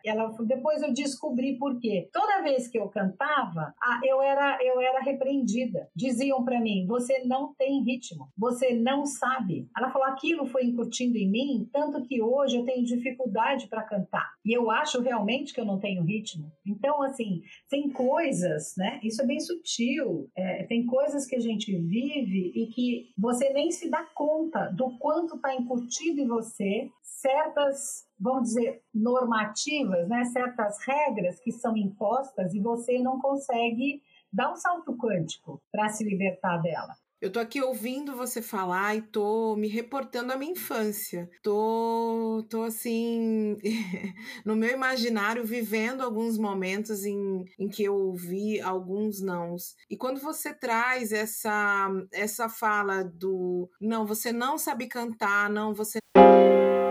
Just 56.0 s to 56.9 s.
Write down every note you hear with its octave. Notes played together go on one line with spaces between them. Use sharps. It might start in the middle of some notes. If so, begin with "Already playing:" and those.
G3 C4 F4 G#4